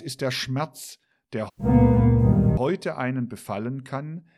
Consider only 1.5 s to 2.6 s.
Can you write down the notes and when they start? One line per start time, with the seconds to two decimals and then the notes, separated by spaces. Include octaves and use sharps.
1.61 C#2 A#2 A#3 B3
2.21 B1 G2 D#3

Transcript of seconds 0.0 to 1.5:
ist der Schmerz, der